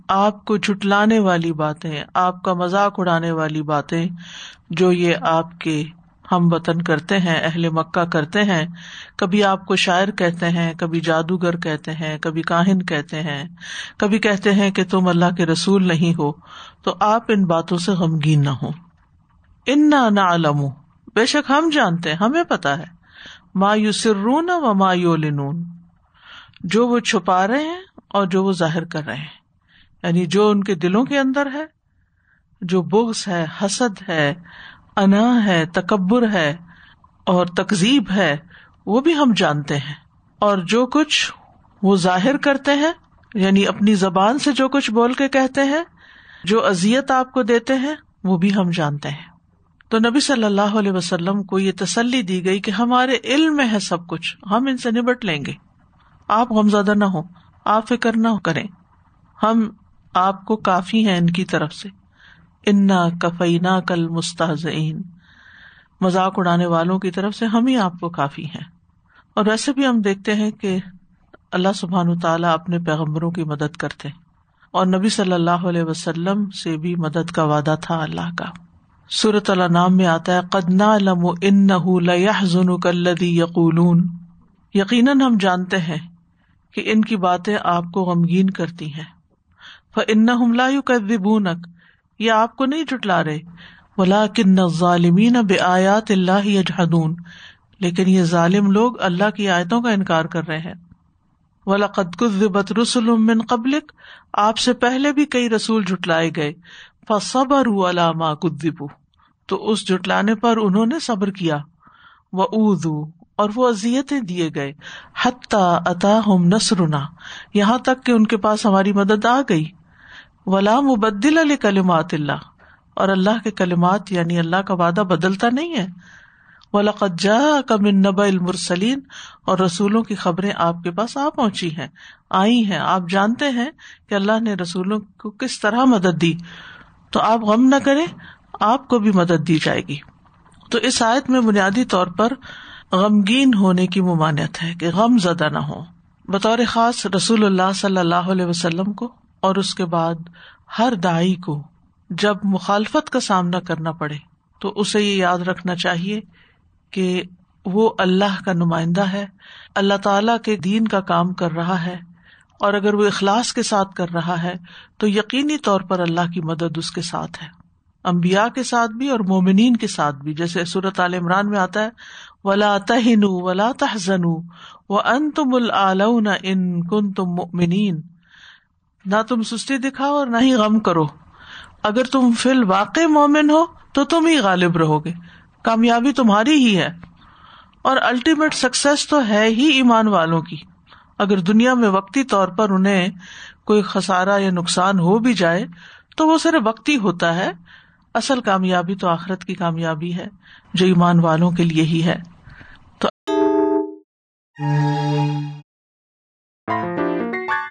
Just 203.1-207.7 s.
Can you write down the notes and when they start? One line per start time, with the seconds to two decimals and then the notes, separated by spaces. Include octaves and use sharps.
203.27 D#4 G4 G#4 E5 A5
204.54 D3 G#5 A#5
206.68 A2 A3 F5 B5 C6 A#6
206.83 F3
206.97 F3 D4 E4 G4
207.20 A#3
207.33 F#4 A#6 C7
207.48 A5 C#6 D6 F#6 G#6 A6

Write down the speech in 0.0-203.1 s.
آپ کو جٹلانے والی باتیں، آپ کا مذاق اڑانے والی باتیں جو یہ آپ کے ہم وطن کرتے ہیں، اہل مکہ کرتے ہیں، کبھی آپ کو شاعر کہتے ہیں، کبھی جادوگر کہتے ہیں، کبھی کاہن کہتے ہیں، کبھی کہتے ہیں کہ تم اللہ کے رسول نہیں ہو، تو آپ ان باتوں سے غمگین نہ ہو ان نہ علم بے شک ہم جانتے ہیں، ہمیں پتا ہے۔ ما یو سرون و ما یو لنون جو وہ چھپا رہے ہیں اور جو وہ ظاہر کر رہے ہیں۔ یعنی جو ان کے دلوں کے اندر ہے، جو بغض ہے، حسد ہے، انا ہے، تکبر ہے اور تقزیب ہے، وہ بھی ہم جانتے ہیں۔ اور جو کچھ وہ ظاہر کرتے ہیں یعنی اپنی زبان سے جو کچھ بول کے کہتے ہیں، جو ازیت آپ کو دیتے ہیں، وہ بھی ہم جانتے ہیں۔ تو نبی صلی اللہ علیہ وسلم کو یہ تسلی دی گئی کہ ہمارے علم میں ہے سب کچھ۔ ہم ان سے نبٹ لیں گے۔ آپ غمزدہ نہ ہو آپ فکر نہ کریں۔ ہم آپ کو کافی ہیں ان کی طرف سے۔ انا کفینا کل مستحزین مذاق اڑانے والوں کی طرف سے ہم ہی آپ کو کافی ہیں۔ اور ویسے بھی ہم دیکھتے ہیں کہ اللہ سبحان تعالیٰ اپنے پیغمبروں کی مدد کرتے۔ اور نبی صلی اللہ علیہ وسلم سے بھی مدد کا وعدہ تھا اللہ کا۔ صورت اللہ نام میں آتا ہے قدنا لم ان ظن کلدی یقولون۔ یقیناً ہم جانتے ہیں کہ ان کی باتیں آپ کو غمگین کرتی ہیں۔ ان لا کدبونک یہ آپ کو نہیں جٹلا رہے۔ ولا کن ظالمین بے آیات اللہ جہدون لیکن یہ ظالم لوگ اللہ کی آیتوں کا انکار کر رہے ہیں۔ ولا قدقت رسول من قبلک آپ سے پہلے بھی کئی رسول جٹلائے گئے۔ فصبر علامہ کدبو تو اس جٹلانے پر انہوں نے صبر کیا۔ وہ اردو اور وہ ازیتیں دیے گئے۔ حتیٰ عطا ہم نسرنا یہاں تک کہ ان کے پاس ہماری مدد آ گئی۔ ولا مبدل علی کلمات اللہ اور اللہ کے کلمات یعنی اللہ کا وعدہ بدلتا نہیں ہے۔ ولاقت جا کمن نبا المرسلین اور رسولوں کی خبریں آپ کے پاس آ پہنچی ہیں آئی ہیں۔ آپ جانتے ہیں کہ اللہ نے رسولوں کو کس طرح مدد دی۔ تو آپ غم نہ کریں، آپ کو بھی مدد دی جائے گی۔ تو اس آیت میں بنیادی طور پر غمگین ہونے کی ممانعت ہے کہ غم زدہ نہ ہو بطور خاص رسول اللہ صلی اللہ علیہ وسلم کو اور اس کے بعد ہر دائی کو جب مخالفت کا سامنا کرنا پڑے، تو اسے یہ یاد رکھنا چاہیے کہ وہ اللہ کا نمائندہ ہے، اللہ تعالی کے دین کا کام کر رہا ہے۔ اور اگر وہ اخلاص کے ساتھ کر رہا ہے، تو یقینی طور پر اللہ کی مدد اس کے ساتھ ہے۔ امبیا کے ساتھ بھی اور مومنین کے ساتھ بھی، جیسے صورت عال عمران میں آتا ہے، ولا تہن ولا تحزن و ان تم العلون ان کن تم مومنین نہ تم سستی دکھاؤ اور نہ ہی غم کرو۔ اگر تم فی الواقع مومن ہو، تو تم ہی غالب رہو گے۔ کامیابی تمہاری ہی ہے۔ اور الٹیمیٹ سکسیس تو ہے ہی ایمان والوں کی۔ اگر دنیا میں وقتی طور پر انہیں کوئی خسارا یا نقصان ہو بھی جائے، تو وہ صرف وقتی ہوتا ہے۔ اصل کامیابی تو آخرت کی کامیابی ہے، جو ایمان والوں کے لیے ہی ہے۔ تو